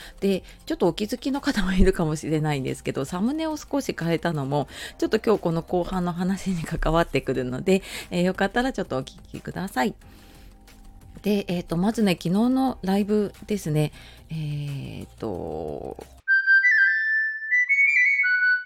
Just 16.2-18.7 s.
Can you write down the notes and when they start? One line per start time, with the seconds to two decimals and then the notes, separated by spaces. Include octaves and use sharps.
16.28 G6
16.46 G6
16.63 B6
16.71 A6
16.78 G6
16.87 A6
17.51 B6
17.69 C#7
17.87 D7
17.96 B6
18.06 C#7
18.23 F#6
18.41 F#6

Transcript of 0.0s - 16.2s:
でちょっとお気づきの方もいるかもしれないんですけどサムネを少し変えたのもちょっと今日この後半の話に関わってくるので、えーよかったらちょっとお聞きください。で、えー、とまずね昨日のライブですねえっ、と